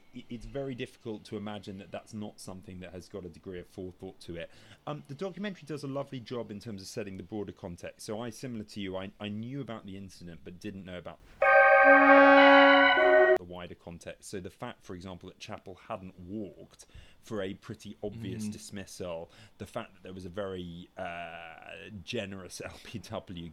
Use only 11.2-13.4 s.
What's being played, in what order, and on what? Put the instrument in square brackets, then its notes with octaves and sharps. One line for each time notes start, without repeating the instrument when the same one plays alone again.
[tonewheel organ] C#5 D#5 [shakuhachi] G5
[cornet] C#4
[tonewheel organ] F#5 B5
[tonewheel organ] F#4 [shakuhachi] D#5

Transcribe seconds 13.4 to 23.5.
the wider context. So the fact, for example, that Chappell hadn't walked for a pretty obvious dismissal, the fact that there was a very uh, generous LBW